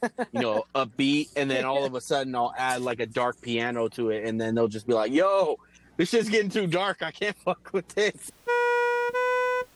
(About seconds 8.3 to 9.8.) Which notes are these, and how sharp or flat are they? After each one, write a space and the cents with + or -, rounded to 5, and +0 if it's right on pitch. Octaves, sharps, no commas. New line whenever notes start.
B4 -45
B4 +20